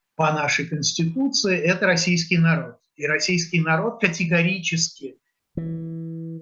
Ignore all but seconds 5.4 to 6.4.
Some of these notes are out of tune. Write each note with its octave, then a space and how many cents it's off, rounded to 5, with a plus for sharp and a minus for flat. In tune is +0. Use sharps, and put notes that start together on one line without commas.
E3 -10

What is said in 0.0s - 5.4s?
по нашей конституции, это российский народ. И российский народ категорически